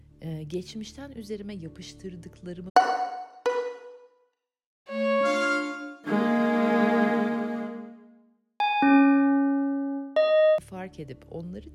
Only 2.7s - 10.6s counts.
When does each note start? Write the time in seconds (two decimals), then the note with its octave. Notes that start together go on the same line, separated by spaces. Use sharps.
2.76 F#5
3.46 B4
4.90 A3 C#5
5.24 D4 F4 F5 F6
6.08 G#3 A#3
8.60 G#5
8.82 C#4
10.16 D#5